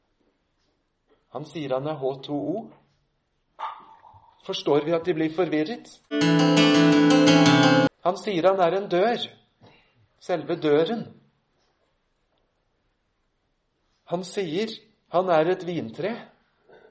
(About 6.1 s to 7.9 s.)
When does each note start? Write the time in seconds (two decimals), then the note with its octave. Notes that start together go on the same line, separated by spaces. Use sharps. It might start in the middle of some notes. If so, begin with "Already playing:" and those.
Already playing: A3 D4
6.21 E3
6.39 C4
6.57 A3 D4
6.74 E3
6.92 E3
7.10 C4
7.27 E3 C#4
7.46 C3
7.63 C4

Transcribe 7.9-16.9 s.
Han sier han er en dør. Selve døren. Han sier han er et vintre.